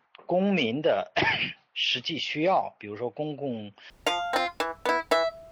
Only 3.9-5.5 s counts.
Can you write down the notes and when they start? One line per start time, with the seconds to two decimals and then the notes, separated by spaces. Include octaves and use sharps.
4.07 F3 F5
4.33 C4 F4
4.60 E3
4.85 B3 E4
5.11 E3 E5